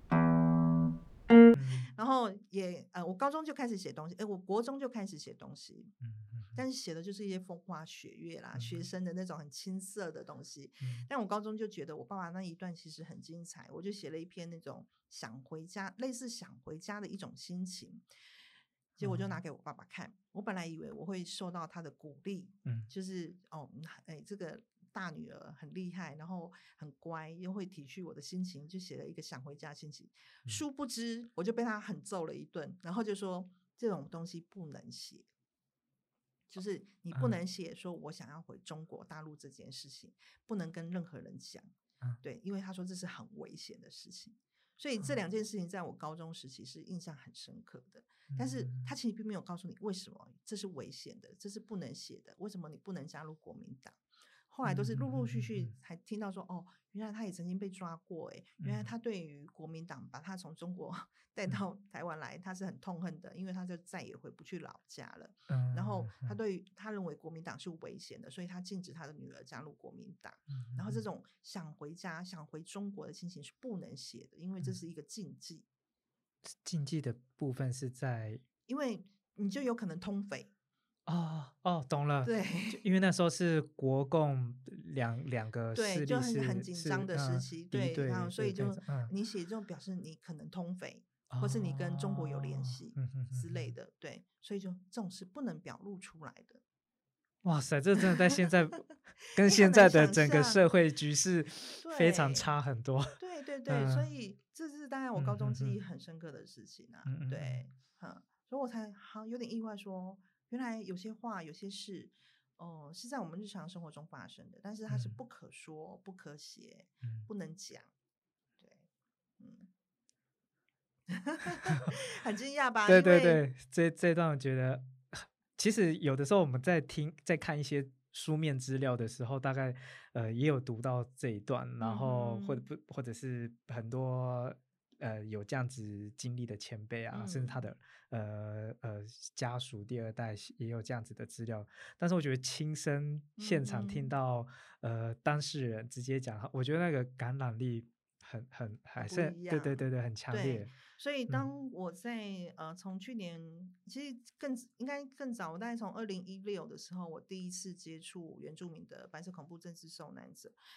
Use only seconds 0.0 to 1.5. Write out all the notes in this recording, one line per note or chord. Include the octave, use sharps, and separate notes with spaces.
E2
A#3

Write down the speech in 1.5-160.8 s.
然后也呃，我高中就开始写东西，哎，我国中就开始写东西，但是写的就是一些风花雪月啦，学生的那种很青涩的东西。但我高中就觉得我爸爸那一段其实很精彩，我就写了一篇那种想回家，类似想回家的一种心情，结果就拿给我爸爸看。我本来以为我会受到他的鼓励，嗯，就是哦，哎，这个。大女儿很厉害，然后很乖，又会体恤我的心情，就写了一个想回家心情。殊不知，我就被他狠揍了一顿，然后就说这种东西不能写，就是你不能写说我想要回中国大陆这件事情，不能跟任何人讲。嗯对，因为他说这是很危险的事情。所以这两件事情在我高中时期是印象很深刻的。但是他其实并没有告诉你为什么这是危险的，这是不能写的，为什么你不能加入国民党。后来都是陆陆续续才听到说，哦，原来他也曾经被抓过，哎，原来他对于国民党把他从中国带到台湾来，他是很痛恨的，因为他就再也回不去老家了。然后他对于他认为国民党是危险的，所以他禁止他的女儿加入国民党。然后这种想回家、想回中国的心情是不能写的，因为这是一个禁忌。禁忌的部分是在，因为你就有可能通匪。哦哦，懂了。对，因为那时候是国共两两个势力是很紧张的时期，对，然后所以就你写这种表示你可能通匪，或是你跟中国有联系之类的，对，所以就这种是不能表露出来的。哇塞，这真的在现在跟现在的整个社会局势非常差很多。对对对，所以这是当然我高中记忆很深刻的事情啊。对，嗯，所以我才好有点意外说。原来有些话、有些事，哦，是在我们日常生活中发生的，但是它是不可说、不可写、不能讲。对，嗯，很惊讶吧？对对对，这这段我觉得，其实有的时候我们在听、在看一些书面资料的时候，大概呃也有读到这一段，然后或者不，或者是很多。呃，有这样子经历的前辈啊，甚至他的呃呃家属第二代也有这样子的资料，但是我觉得亲身现场听到呃当事人直接讲，我觉得那个感染力。很很还是对对对对很强烈，所以当我在呃从去年其实更应该更早，我大概从二零一六的时候，我第一次接触原住民的白色恐怖政治受难者。